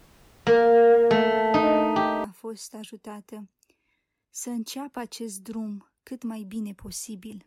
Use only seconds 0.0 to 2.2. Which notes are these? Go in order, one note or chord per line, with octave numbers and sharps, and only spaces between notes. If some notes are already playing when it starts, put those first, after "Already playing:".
A#3
A3
D#4
G4